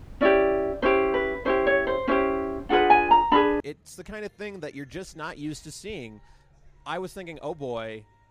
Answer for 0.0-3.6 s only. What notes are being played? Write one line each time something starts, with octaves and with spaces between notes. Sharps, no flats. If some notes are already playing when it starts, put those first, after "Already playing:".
C#4 E4 G4 D5
C#4 E4 G4 C5
B4
C#4 E4 G4 C5
C#5
C5
C#4 E4 G4 C5
D4 F4 G#4 B4 F#5
G#5
A#5
D4 F4 G#4 B4 B5